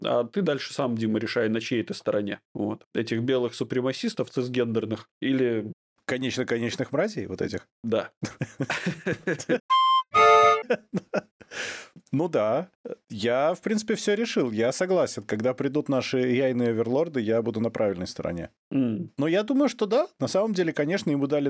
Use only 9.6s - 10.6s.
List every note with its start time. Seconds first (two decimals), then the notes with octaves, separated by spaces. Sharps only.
9.70 C6
10.14 A4 D5 F5 D#6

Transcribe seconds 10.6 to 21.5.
Ну да, я, в принципе, все решил. Я согласен. Когда придут наши яйные оверлорды, я буду на правильной стороне. Mm. Но я думаю, что да. На самом деле, конечно, ему дали